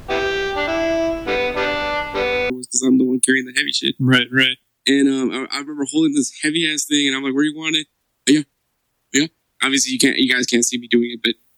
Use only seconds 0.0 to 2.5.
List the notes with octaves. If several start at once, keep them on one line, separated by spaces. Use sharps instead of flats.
B3 E4 G4
D4
E4
D3 G3 B3
G3 B3 D4
D3 G3 B3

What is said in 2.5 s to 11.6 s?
was because I'm the one carrying the heavy shit. right, right. And um, I, I remember holding this heavy ass thing, and I'm like, "Where you want it?" "Oh, Yeah, yeah. Obviously, you can't, you guys can't see me doing it, but